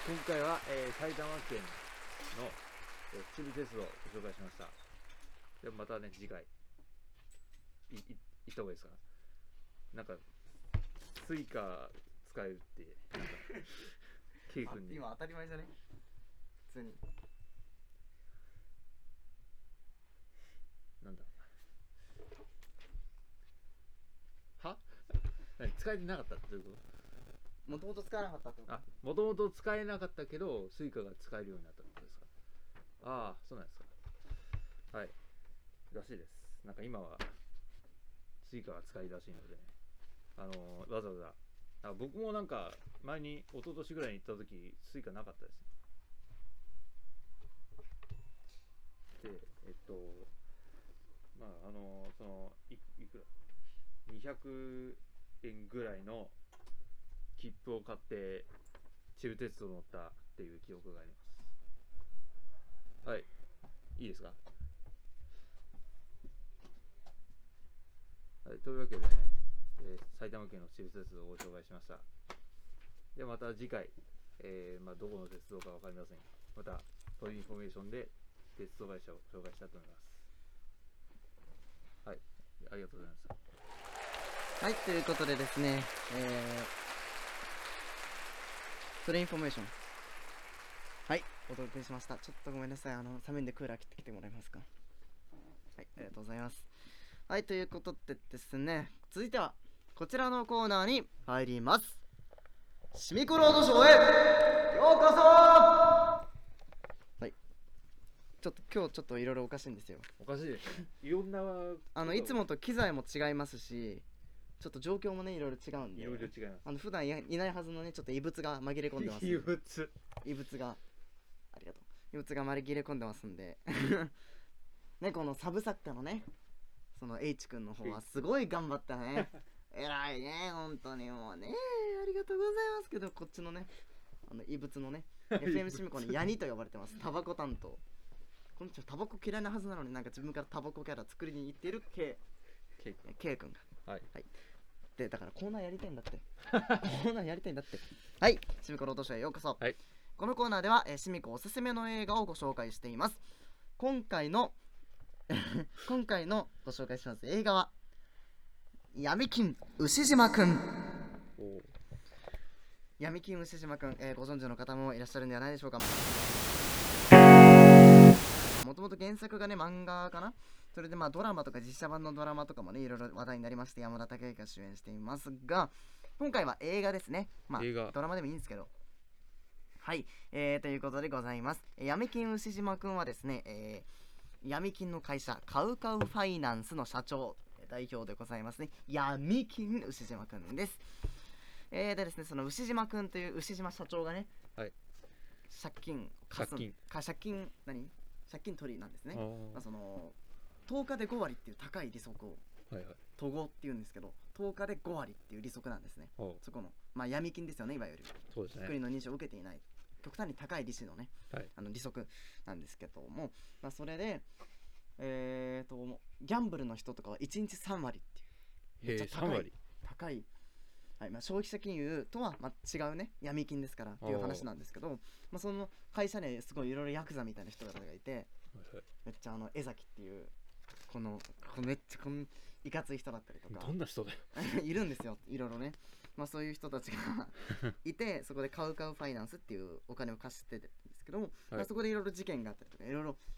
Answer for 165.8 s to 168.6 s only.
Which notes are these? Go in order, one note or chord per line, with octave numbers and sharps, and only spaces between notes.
C#3 F#3 A#3 F#4 G#4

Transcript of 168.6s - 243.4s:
もともと原作がね漫画かな？それでまあドラマとか実写版のドラマとかもねいろいろ話題になりまして山田孝之が主演していますが今回は映画ですね。まあ映画。ドラマでもいいんですけど。はい、えー、ということでございます。えー闇金牛島くんはですね、えー闇金の会社カウカウファイナンスの社長代表でございますね。闇金牛島くんです。えー、でですねその牛島くんという牛島社長がねはい借金借金。か借金何？借金取りなんですね。まあ、その 10日で5割っていう高い利息を はいはい。都合っていうんですけど10日で5割っていう利息なんですね。そこのまあ闇金ですよねいわゆる。そうですね。国の認証を受けていない。極端に高い利子のねはい。あの利息なんですけども、まあ、それで えー、ともうギャンブルの人とかは1日3割っ ていう。めっちゃ高い3割。高い、はいまあ、消費者金融とはまあ違うね闇金ですからっていう話なんですけど、まあ、その会社にすごいいろいろヤクザみたいな人がいてはいはい。めっちゃあの江崎っていうこのこのめっちゃこのいかつい人だったりとかどんな人だよ。いるんですよいろいろね、まあ、そういう人たちがいてそこでカウカウファイナンスっていうお金を貸してるんですけども、まあ、そこでいろいろ事件があったりとかいろいろ